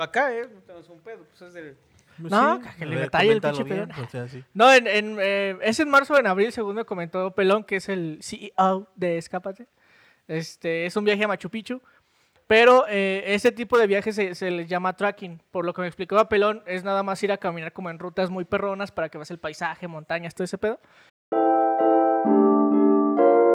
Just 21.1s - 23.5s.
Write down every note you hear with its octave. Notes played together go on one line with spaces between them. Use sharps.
E4 A4 C5 E5 G5
E4 A4 C5 E5 G5
A3 D4 G4
A3 D4 G4
F4 A#4 C#5 F5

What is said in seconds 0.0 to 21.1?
acá, ¿eh? No tenemos un pedo. Pues es del... No, que le detalle el pinche bien, pelón. o sea, sí. No, en, en, eh, es en marzo o en abril, según me comentó Pelón, que es el CEO de Escápate. Este, es un viaje a Machu Picchu. Pero eh, ese tipo de viajes se, se les llama tracking. Por lo que me explicaba Pelón, es nada más ir a caminar como en rutas muy perronas para que veas el paisaje, montañas, todo ese pedo.